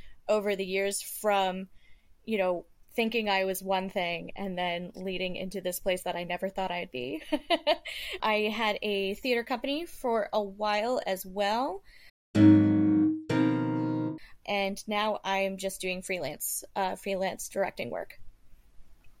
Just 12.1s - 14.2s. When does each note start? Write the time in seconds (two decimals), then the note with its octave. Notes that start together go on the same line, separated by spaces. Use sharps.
12.35 F2 G#2 D#3 F#3
13.29 B2 D#3 F3 C4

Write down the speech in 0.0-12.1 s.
over the years from you know thinking I was one thing and then leading into this place that I never thought I'd be. I had a theater company for a while as well,